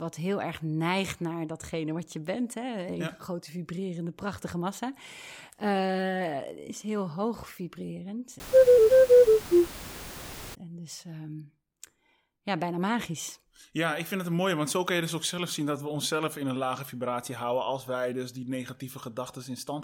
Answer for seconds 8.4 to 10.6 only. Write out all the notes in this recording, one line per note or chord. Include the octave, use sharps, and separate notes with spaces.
C5
B4
A4
C5
B4
A4
F4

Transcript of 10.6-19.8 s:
En dus um, ja, bijna magisch. Ja, ik vind het een mooie, want zo kun je dus ook zelf zien dat we onszelf in een lage vibratie houden als wij dus die negatieve gedachten in stand